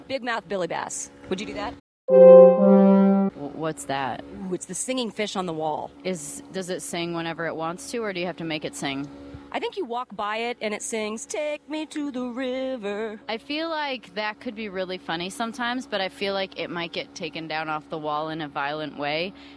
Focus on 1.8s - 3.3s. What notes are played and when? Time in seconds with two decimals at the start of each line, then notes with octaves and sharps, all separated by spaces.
2.10 F#3 G4 C5
2.59 G3